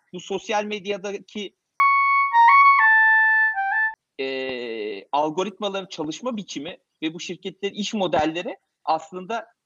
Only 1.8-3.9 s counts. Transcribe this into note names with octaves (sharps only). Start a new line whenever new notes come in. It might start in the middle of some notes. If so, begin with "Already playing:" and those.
Already playing: C#6
A#5
C#6
C#6
A5
G5
A5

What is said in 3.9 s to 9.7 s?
e, algoritmaların çalışma biçimi ve bu şirketlerin iş modelleri aslında